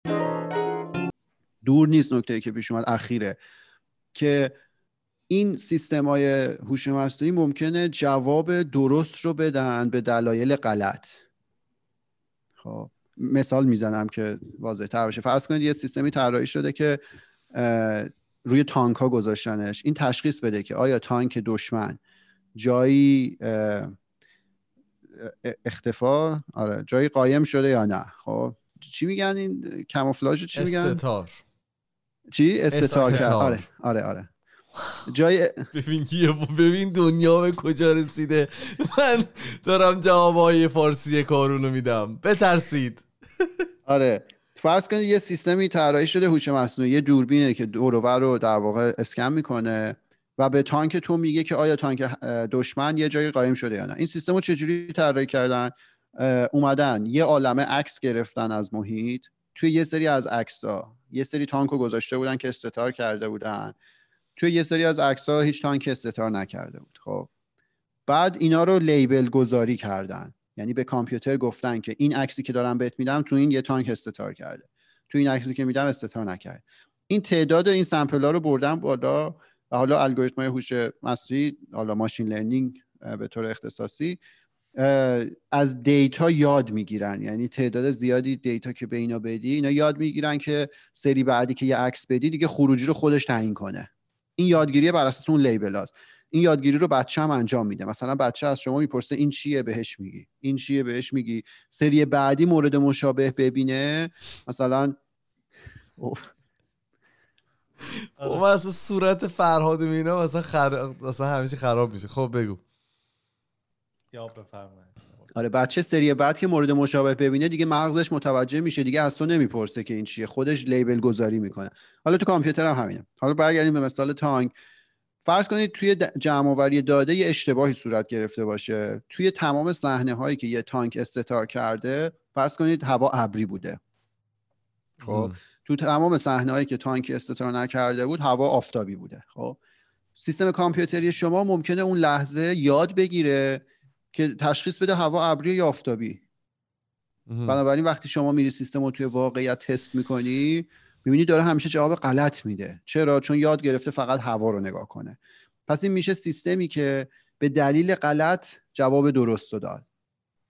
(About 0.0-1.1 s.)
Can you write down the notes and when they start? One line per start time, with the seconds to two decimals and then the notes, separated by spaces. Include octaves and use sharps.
0.05 E3 G#3 C4 D4 F#4 D#5
0.19 B2 C#4 A4 C5 C#5 A#5
0.51 G#4 A#4 F#5
0.66 F4
0.94 C#3 F3 F4 F#4 A5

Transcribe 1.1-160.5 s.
دور نیست نکته که پیش اومد اخیره که این سیستم های هوش مصنوعی ممکنه جواب درست رو بدن به دلایل غلط. خب مثال می‌زنم که واضح تر باشه. فرض کنید یه سیستمی طراحی شده که روی تانک ها گذاشتنش. این تشخیص بده که آیا تانک دشمن جایی اختفا آره جایی قایم شده یا نه. خب چی میگن این کاموفلاژ چی میگن؟ استتار. چی؟ استتار کرد. آره آره آره. جای ببین ببین دنیا به کجا رسیده. من دارم جوابای فارسی کارونو میدم. بترسید. آره. فرض کنید یه سیستمی طراحی شده هوش مصنوعی. یه دوربینه که دور رو در واقع اسکن می‌کنه و به تانک تو میگه که آیا تانک دشمن یه جایی قایم شده یا نه. این سیستم رو چجوری طراحی کردن؟ اومدن. یه عالمه عکس گرفتن از محیط. توی یه سری از عکس ها یه سری تانک رو گذاشته بودن که استتار کرده بودن. توی یه سری از عکس ها هیچ تانک استتار نکرده بود. خب. بعد اینا رو لیبل گذاری کردن. یعنی به کامپیوتر گفتن که این عکسی که دارم بهت میدم تو این یه تانک استتار کرده. تو این عکسی که میدم استتار نکرد. این تعداد این sample ها رو بردن بالا. و حالا الگوریتم های هوش مصنوعی حالا machine learning به طور اختصاصی از data یاد می‌گیرن. یعنی تعداد زیادی data که به اینا بدی اینا یاد می‌گیرن که سری بعدی که یه عکس بدی دیگه خروجی رو خودش تعیین کنه. این یادگیری بر اساس اون label هست این یادگیری رو بچه هم انجام میده. مثلا بچه از شما می‌پرسه این چیه بهش میگی. این چیه بهش میگی. سری بعدی مورد مشابه ببینه. مثلا او مثلا صورت فرهاد مینا مثلا خر... مثلا همیشه خراب میشه. خب بگو. یا بفرمایید. آره بچه سری بعد که مورد مشابه ببینه دیگه مغزش متوجه میشه دیگه از تو نمی‌پرسه که این چیه. خودش لیبل گذاری می‌کنه. حالا تو کامپیوتر هم همینه. حالا برگردیم به مثال تانک. فرض کنید توی جمع آوری داده یه اشتباهی صورت گرفته باشه. توی تمام صحنه هایی که یه تانک استتار کرده فرض کنید هوا ابری بوده. خب؟ تو تمام صحنه هایی که تانک استتار نکرده بود هوا آفتابی بوده. خب؟ سیستم کامپیوتری شما ممکنه اون لحظه یاد بگیره که تشخیص بده هوا ابری یا آفتابی. بنابراین وقتی شما میری سیستم رو توی واقعیت تست می‌کنی می‌بینی داره همیشه جواب غلط میده. چرا؟ چون یاد گرفته فقط هوا رو نگاه کنه. پس این میشه سیستمی که به دلیل غلط جواب درست رو داد.